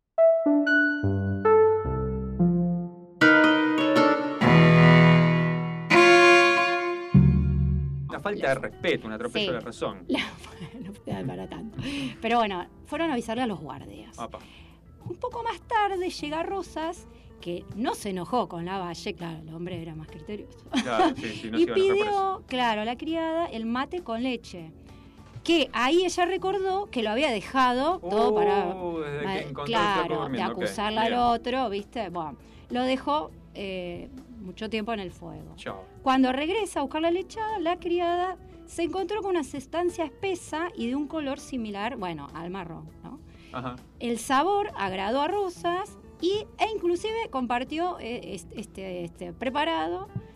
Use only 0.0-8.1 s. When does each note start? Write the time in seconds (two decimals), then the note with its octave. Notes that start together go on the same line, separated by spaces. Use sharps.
0.18 E5
0.46 D4
0.67 F#6
1.03 G2
1.45 A4
1.84 C2
2.39 F3
3.21 D#4 A#4 B4 F5
3.44 D#5
3.78 A4 C#5
3.96 D4 A4 A#4
4.41 E2 B2
5.90 F4 C#5
7.14 D2 C#3 F#3